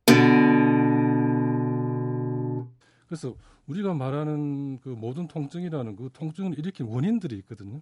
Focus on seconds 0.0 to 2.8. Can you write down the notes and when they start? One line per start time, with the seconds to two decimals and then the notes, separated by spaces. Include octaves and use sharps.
0.08 B2 D3